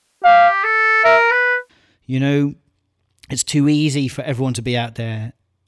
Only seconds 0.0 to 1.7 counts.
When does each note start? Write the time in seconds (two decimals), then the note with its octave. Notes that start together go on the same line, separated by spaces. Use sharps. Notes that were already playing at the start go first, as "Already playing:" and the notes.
0.24 G4 F5
0.64 A4
1.04 A#4 E5
1.31 B4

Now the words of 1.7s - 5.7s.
You know, it's too easy for everyone to be out there